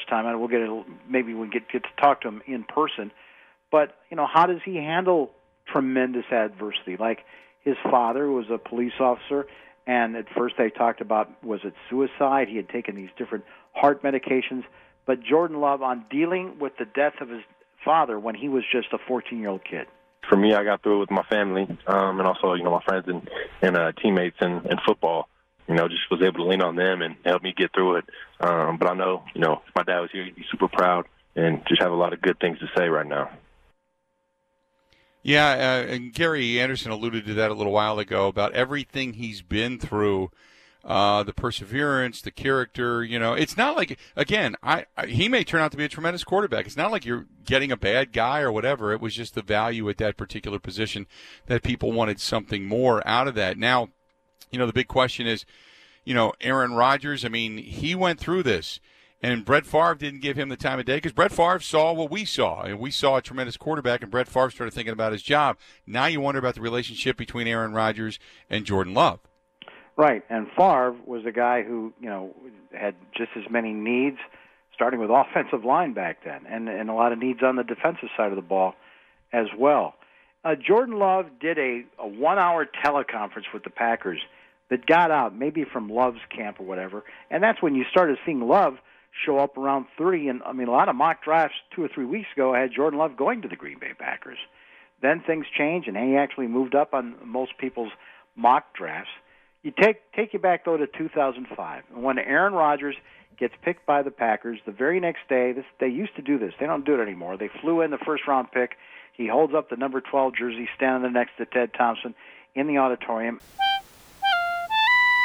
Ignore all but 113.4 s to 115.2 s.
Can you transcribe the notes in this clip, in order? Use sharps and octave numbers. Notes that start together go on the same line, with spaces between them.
G5
G5
F5
A5
B5